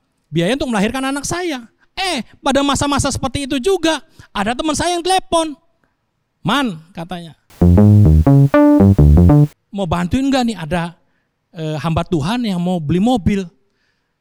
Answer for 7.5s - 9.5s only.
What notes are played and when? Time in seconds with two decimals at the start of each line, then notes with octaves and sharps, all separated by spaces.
7.62 F2
7.78 G#2
8.05 D#2
8.27 C#3
8.54 D4
8.80 G2
8.99 D2
9.17 F2
9.29 D3